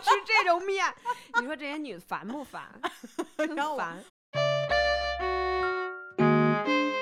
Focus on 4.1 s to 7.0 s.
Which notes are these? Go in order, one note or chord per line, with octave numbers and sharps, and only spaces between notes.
C#3 D5 E5
C2 D5 F5 A6
F#4
F6
D#3 G#3 A#3 F#4
D4 C5